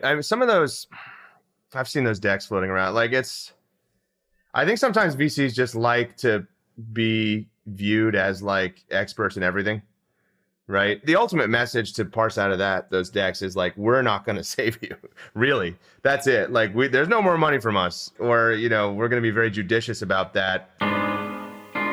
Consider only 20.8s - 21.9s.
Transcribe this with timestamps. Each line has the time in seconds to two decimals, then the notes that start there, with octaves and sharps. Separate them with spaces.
20.81 G#2 G#3 B3 D4 F4
21.75 G#3 B3 D4 F4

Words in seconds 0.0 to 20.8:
I mean, some of those, I've seen those decks floating around. Like it's, I think sometimes VCs just like to be viewed as like experts in everything. Right. The ultimate message to parse out of that, those decks is like, we're not going to save you. really. That's it. Like we, there's no more money from us or, you know, we're going to be very judicious about that.